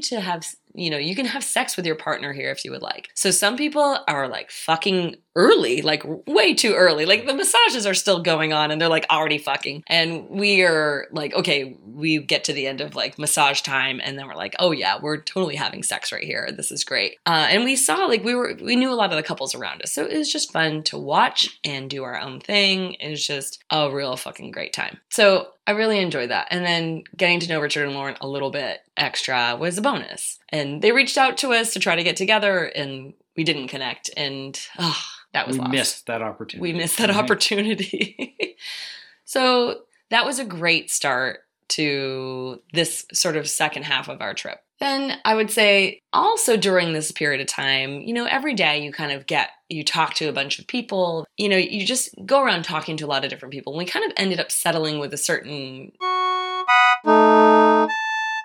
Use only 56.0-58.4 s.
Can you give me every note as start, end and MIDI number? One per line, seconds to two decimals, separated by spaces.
56.01 56.60 66
56.01 56.60 85
56.68 56.93 78
56.68 56.93 83
56.68 56.93 87
57.06 57.84 57
57.06 57.84 63
57.88 58.39 81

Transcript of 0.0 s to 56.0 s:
to have you know, you can have sex with your partner here if you would like. So some people are like fucking early, like way too early. Like the massages are still going on and they're like already fucking. And we are like, okay, we get to the end of like massage time and then we're like, oh yeah, we're totally having sex right here. This is great. Uh, and we saw like we were, we knew a lot of the couples around us. So it was just fun to watch and do our own thing. It was just a real fucking great time. So I really enjoyed that. And then getting to know Richard and Lauren a little bit extra was a bonus. And they reached out to us to try to get together and we didn't connect. And oh, that was we lost. missed that opportunity. We missed that Mhm. opportunity. so that was a great start to this sort of second half of our trip. Then I would say also during this period of time, you know, every day you kind of get, you talk to a bunch of people, you know, you just go around talking to a lot of different people. And we kind of ended up settling with a certain,